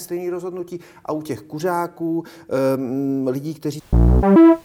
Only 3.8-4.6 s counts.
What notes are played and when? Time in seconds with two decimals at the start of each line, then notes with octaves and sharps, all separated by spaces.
3.93 A#1
4.07 B1
4.23 G3
4.36 E4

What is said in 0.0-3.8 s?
stejné rozhodnutí. A u těch kuřáků, um, lidí, kteří